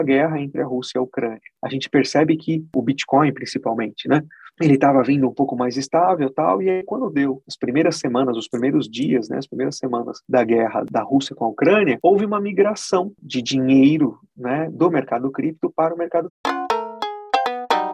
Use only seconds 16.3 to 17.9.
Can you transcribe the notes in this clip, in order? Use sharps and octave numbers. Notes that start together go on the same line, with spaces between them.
C#4 F4 F#5
A3 A#4
G#4
C5 F5 G5
B3
F#3 G3 D#4